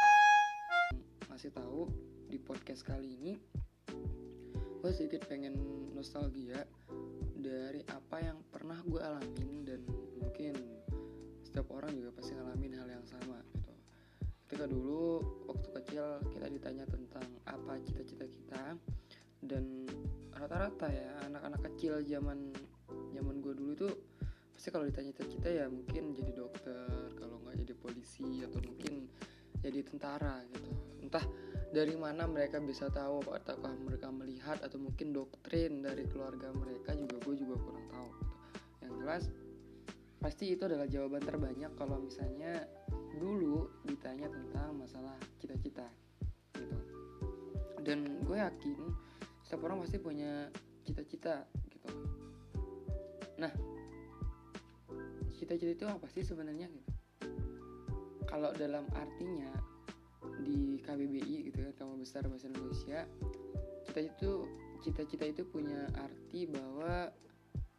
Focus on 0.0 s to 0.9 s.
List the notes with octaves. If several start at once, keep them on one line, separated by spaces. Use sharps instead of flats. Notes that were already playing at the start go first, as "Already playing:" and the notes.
Already playing: G#5
F5